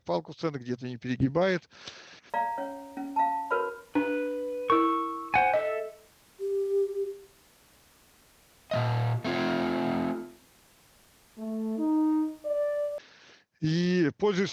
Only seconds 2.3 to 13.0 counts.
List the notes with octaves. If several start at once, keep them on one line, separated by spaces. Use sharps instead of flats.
D5 F5 A#5
C#4 C#5
C#4
F5 A5
F#4 A#4 B4 C#5 B5
D4 B4
E4 A#4 C#6 E6
C5 F#5 G#5
A4 D#5 E5
G4
A#2 G3 D#5
A3 C4 F4
A3
D#4
D5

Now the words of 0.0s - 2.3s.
палку цены, где-то не перегибает.